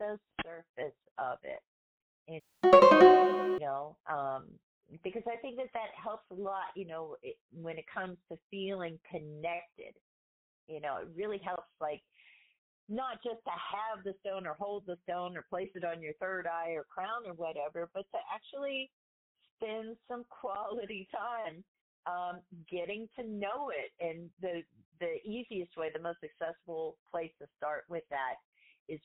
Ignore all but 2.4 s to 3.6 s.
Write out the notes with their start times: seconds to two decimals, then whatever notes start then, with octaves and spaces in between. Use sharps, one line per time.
2.63 F#4
2.73 C#5
2.82 C5
2.91 D#4
3.01 F#4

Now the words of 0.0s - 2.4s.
the surface of it, you